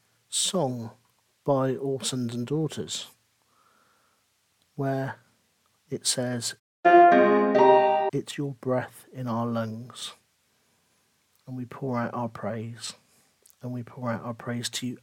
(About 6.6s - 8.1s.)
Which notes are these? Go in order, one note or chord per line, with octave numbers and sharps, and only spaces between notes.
F4
G#3 C4
G4 D#5 A#5